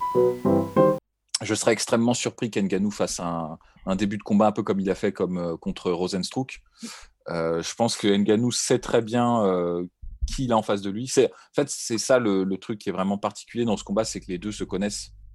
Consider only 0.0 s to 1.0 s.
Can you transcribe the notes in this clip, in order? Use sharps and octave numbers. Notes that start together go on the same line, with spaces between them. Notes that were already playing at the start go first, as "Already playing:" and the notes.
Already playing: B5
B2 F#3 B3
G2 E3 G3 C4
D#3 G3 C5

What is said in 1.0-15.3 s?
Je serais extrêmement surpris qu'Ngannou fasse un, début de combat un peu comme il a fait euh, contre Rosenstruck. Euh, je pense que Ngannou sait très bien euh, qui il a en face de lui. C'est, en fait, c'est ça le, truc qui est vraiment particulier dans ce combat, c'est que les deux se connaissent